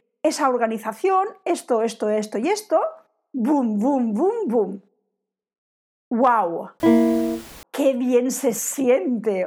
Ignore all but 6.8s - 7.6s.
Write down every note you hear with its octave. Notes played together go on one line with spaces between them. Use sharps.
A#3 E4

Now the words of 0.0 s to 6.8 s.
esa organización, esto, esto, esto y esto, boom, boom, boom, boom. ¡Wow!